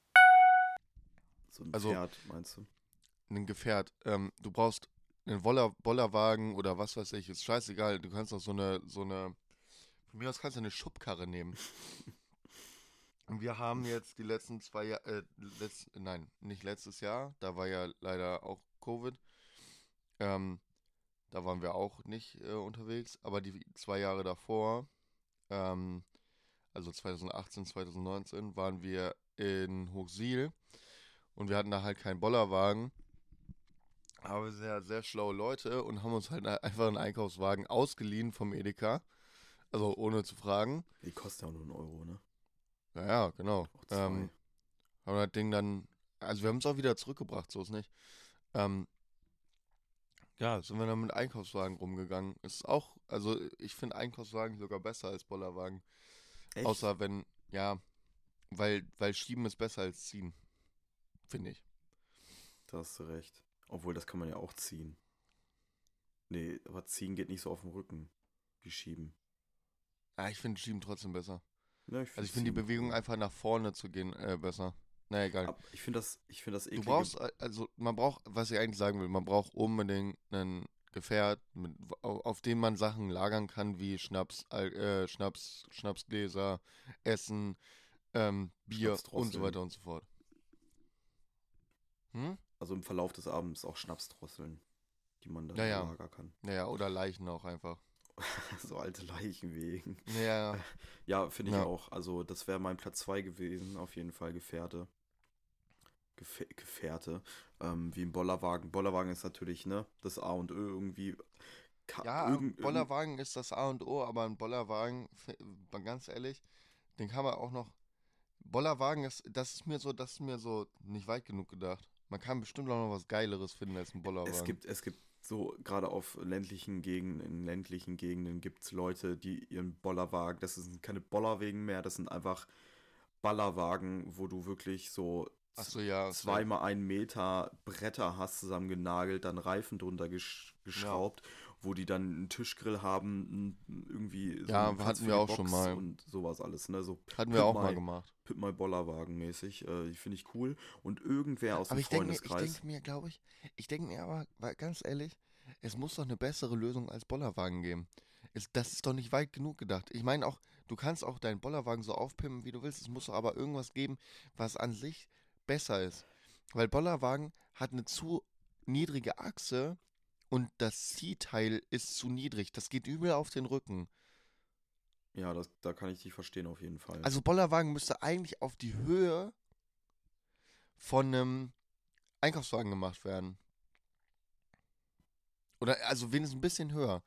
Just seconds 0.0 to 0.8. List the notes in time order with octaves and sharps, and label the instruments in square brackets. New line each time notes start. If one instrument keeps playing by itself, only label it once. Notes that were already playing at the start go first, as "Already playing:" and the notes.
[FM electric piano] F#5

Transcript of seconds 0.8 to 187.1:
So ein Also- Pferd, meinst du? Ein Gefährt. Ähm, du brauchst einen Woller, Bollerwagen oder was weiß ich, ist scheißegal. Du kannst auch so eine, so eine, von mir aus kannst du eine Schubkarre nehmen. Und wir haben jetzt die letzten zwei Jahre, äh, letzt, nein, nicht letztes Jahr, da war ja leider auch Covid. Ähm, da waren wir auch nicht äh, unterwegs, aber die zwei Jahre davor, ähm, also 2018, 2019, waren wir in Hochsiel und wir hatten da halt keinen Bollerwagen. Aber wir sind ja sehr schlaue Leute und haben uns halt einfach einen Einkaufswagen ausgeliehen vom Edeka. Also ohne zu fragen. Die kostet ja auch nur einen Euro, ne? Ja, ja, genau. Ähm, haben das Ding dann, also wir haben es auch wieder zurückgebracht, so ist nicht. Ähm, ja, sind wir dann mit Einkaufswagen rumgegangen. Ist auch, also ich finde Einkaufswagen sogar besser als Bollerwagen. Echt? Außer wenn, ja, weil, weil Schieben ist besser als Ziehen. Finde ich. Da hast du recht. Obwohl, das kann man ja auch ziehen. Nee, aber ziehen geht nicht so auf dem Rücken wie schieben. Ah, ich finde Schieben trotzdem besser. Ja, Also ich finde die Bewegung einfach nach vorne zu gehen äh, besser. Na egal. Aber ich finde das, ich finde das Du eklige... brauchst, äh, also man braucht, was ich eigentlich sagen will, man braucht unbedingt einen Gefährt, mit, auf, auf dem man Sachen lagern kann, wie Schnaps, äh, Schnaps, Schnapsgläser, Essen, ähm, Bier und so weiter und so fort. Hm? Also im Verlauf des Abends auch Schnapsdrosseln, die man dann Ja, ja. im Lager kann. Naja, oder Leichen auch einfach. so alte Leichen wegen. Naja, Ja, finde ich Ja. auch. Also das wäre mein Platz 2 gewesen, auf jeden Fall Gefährte. Gefä Gefährte. Ähm, wie ein Bollerwagen. Bollerwagen ist natürlich, ne, das A und Ö irgendwie. Ka ja, irgend- Bollerwagen ist das A und O, aber ein Bollerwagen, ganz ehrlich, den kann man auch noch. Bollerwagen ist, das ist mir so, das ist mir so nicht weit genug gedacht. Man kann bestimmt auch noch was Geileres finden als ein Bollerwagen. Es gibt, es gibt so, gerade auf ländlichen Gegenden, in ländlichen Gegenden gibt es Leute, die ihren Bollerwagen, das sind keine Bollerwagen mehr, das sind einfach Ballerwagen, wo du wirklich so so, ja. zweimal einen Meter Bretter hast zusammengenagelt, dann Reifen drunter gesch geschraubt, wo die dann einen Tischgrill haben, irgendwie so Ja, hatten wir auch schon Box mal. Und sowas alles, ne? So Hatten wir auch Pimp mal My- gemacht. Pit My Bollerwagen mäßig. Äh, Finde ich cool. Und irgendwer aus Aber dem mir, ich Freundeskreis. denke mir, glaube ich, ich denke mir aber, ganz ehrlich, es muss doch eine bessere Lösung als Bollerwagen geben. Es, das ist doch nicht weit genug gedacht. Ich meine auch, du kannst auch deinen Bollerwagen so aufpimpen, wie du willst. Es muss doch aber irgendwas geben, was an sich besser ist. Weil Bollerwagen hat eine zu niedrige Achse und das Ziehteil ist zu niedrig. Das geht übel auf den Rücken. Ja, das, da kann ich dich verstehen auf jeden Fall. Also Bollerwagen müsste eigentlich auf die Höhe von einem Einkaufswagen gemacht werden. Oder also wenigstens ein bisschen höher.